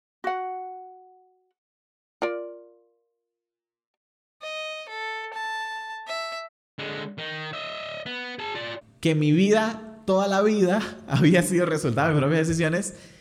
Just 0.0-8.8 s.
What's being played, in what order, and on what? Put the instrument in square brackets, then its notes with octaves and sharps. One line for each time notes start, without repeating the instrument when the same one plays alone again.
[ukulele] F#4 F#5
[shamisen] F4 A#4 D5
[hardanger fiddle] D#5
A4
A5
E5
[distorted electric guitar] D3 G#3
D#3
D#5 E5
B3
G#4 A5
F4 D5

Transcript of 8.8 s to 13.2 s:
que mi vida, toda la vida, había sido resultado de mis propias decisiones.